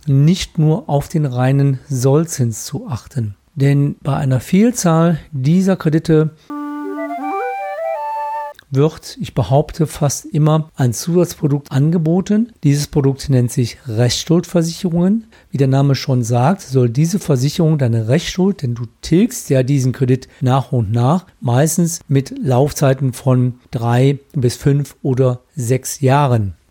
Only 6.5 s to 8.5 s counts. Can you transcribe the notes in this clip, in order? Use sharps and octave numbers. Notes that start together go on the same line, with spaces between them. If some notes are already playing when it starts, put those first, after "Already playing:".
Already playing: D4
G4
E5
F5
C4
D4 G5
G4
B4
D5
E5
G5
D5 A5
D5
D5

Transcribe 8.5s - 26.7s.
wird, ich behaupte, fast immer ein Zusatzprodukt angeboten. Dieses Produkt nennt sich Rechtsschuldversicherungen. Wie der Name schon sagt, soll diese Versicherung deine Rechtsschuld, denn du tilgst ja diesen Kredit nach und nach, meistens mit Laufzeiten von drei bis fünf oder sechs Jahren.